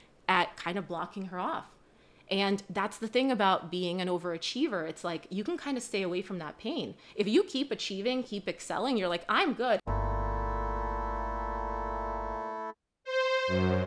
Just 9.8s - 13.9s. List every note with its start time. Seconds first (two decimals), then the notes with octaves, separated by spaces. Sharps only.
9.87 G1 A#2 A3 E4 A4
13.04 C5
13.47 F#2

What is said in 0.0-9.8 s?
at kind of blocking her off. And that's the thing about being an overachiever. It's like you can kind of stay away from that pain. If you keep achieving, keep excelling, you're like, I'm good.